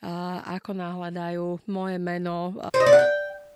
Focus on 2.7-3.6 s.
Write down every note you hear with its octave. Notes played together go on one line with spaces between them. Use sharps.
C5
D#5
D5
F#5
G5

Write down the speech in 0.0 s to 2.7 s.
Ako náhle dajú moje meno